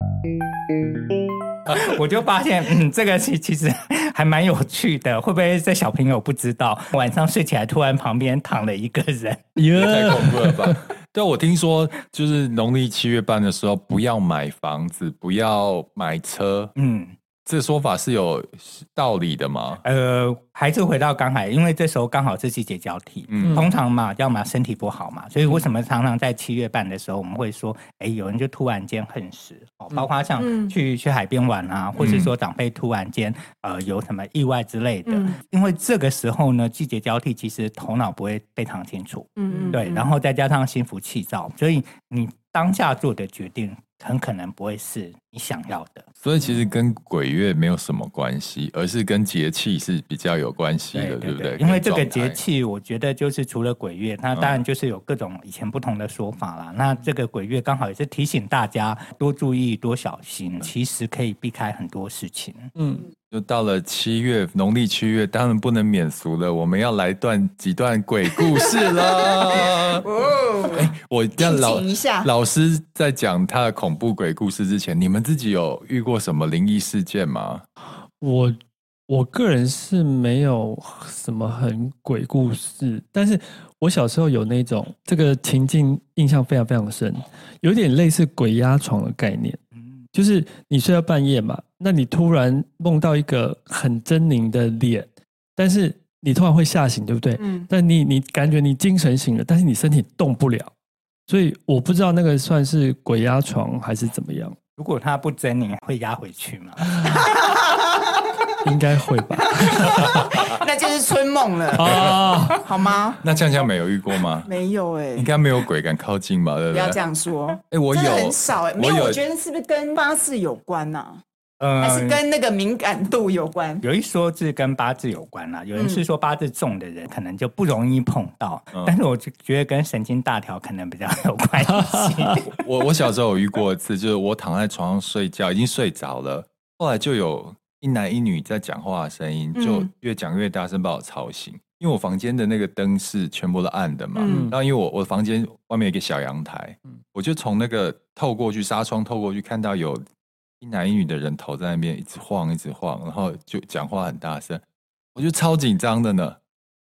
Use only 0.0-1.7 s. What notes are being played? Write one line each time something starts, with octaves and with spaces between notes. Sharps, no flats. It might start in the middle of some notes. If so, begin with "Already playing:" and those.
G1
E3
G5
G#5
D#3
A#2
A#2
G3
C6
E5